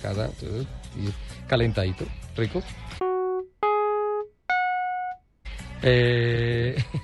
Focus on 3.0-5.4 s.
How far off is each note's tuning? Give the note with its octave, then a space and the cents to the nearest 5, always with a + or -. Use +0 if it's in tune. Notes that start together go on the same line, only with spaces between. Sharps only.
F#4 +5
G#4 +10
F#5 -25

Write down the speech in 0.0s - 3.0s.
casa, entonces, y calentadito, rico.